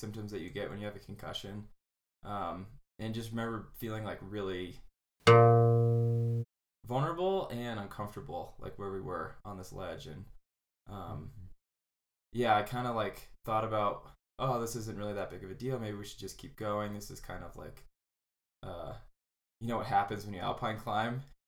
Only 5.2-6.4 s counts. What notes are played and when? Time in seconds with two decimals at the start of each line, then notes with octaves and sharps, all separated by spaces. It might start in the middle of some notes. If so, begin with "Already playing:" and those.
5.27 A#2